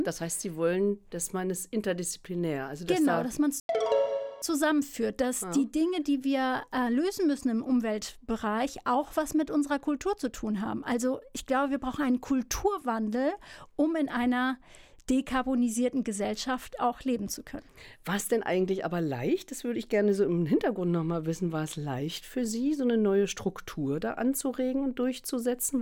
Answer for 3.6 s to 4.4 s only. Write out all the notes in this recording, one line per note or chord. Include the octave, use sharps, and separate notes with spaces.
E5
A4
C#6
A#5
C#5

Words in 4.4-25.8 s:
zusammenführt, dass ja. die Dinge, die wir äh, lösen müssen im Umweltbereich, auch was mit unserer Kultur zu tun haben. Also ich glaube, wir brauchen einen Kulturwandel, um in einer dekarbonisierten Gesellschaft auch leben zu können. War es denn eigentlich aber leicht? Das würde ich gerne so im Hintergrund nochmal wissen. War es leicht für Sie, so eine neue Struktur da anzuregen und durchzusetzen?